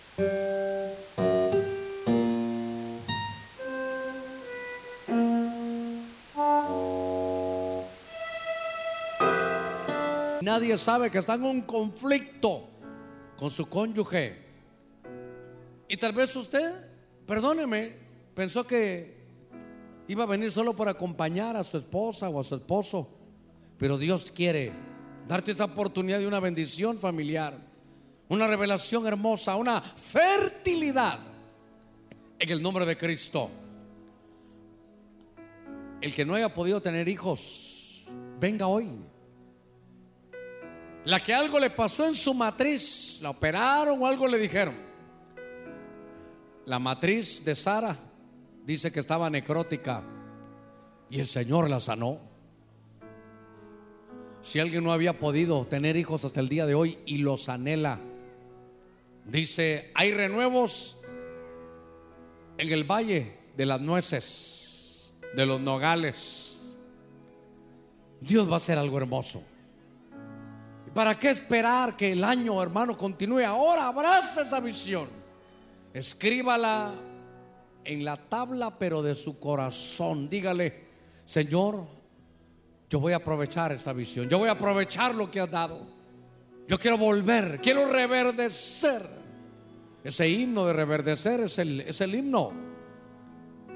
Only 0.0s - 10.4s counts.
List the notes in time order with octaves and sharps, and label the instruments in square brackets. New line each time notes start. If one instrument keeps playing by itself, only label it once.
[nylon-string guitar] G3
[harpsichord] F#2
G4
A#2
A#5
[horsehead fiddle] C4 C5
B4
A#3
A#3
[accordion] D4
F#2
[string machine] E5
[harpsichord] C2 F2 C4 [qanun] G4 B4 C5 [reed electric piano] D#6
[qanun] D4 E5